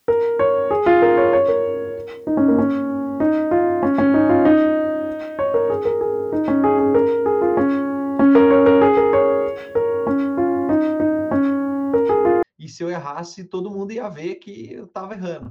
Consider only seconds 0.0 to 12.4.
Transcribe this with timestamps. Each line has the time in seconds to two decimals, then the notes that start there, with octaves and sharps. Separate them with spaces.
0.08 A#4
0.39 C#5
0.71 G#4
0.86 F4
1.02 A#4
1.17 C#5
1.33 C#5
1.48 A#4
2.27 D#4
2.37 C#4
2.48 A#3
2.59 C#4
3.20 D#4
3.51 F4
3.83 C#4
3.98 C#4
4.14 D#4
4.29 F4
4.45 D#4
5.39 C#5
5.54 A#4
5.70 G#4
5.85 A#4
6.01 G#4
6.32 D#4
6.48 C#4
6.64 G#4
6.79 G#4
6.95 A#4
7.26 G#4
7.41 F4
7.57 C#4
8.19 C#4
8.35 A#4
8.51 C#5
8.66 A#4
8.81 G#4
8.97 A#4
9.13 C#5
9.75 A#4
10.07 C#4
10.37 F4
10.69 D#4
11.00 D#4
11.31 C#4
11.94 A#4
12.09 G#4
12.25 F4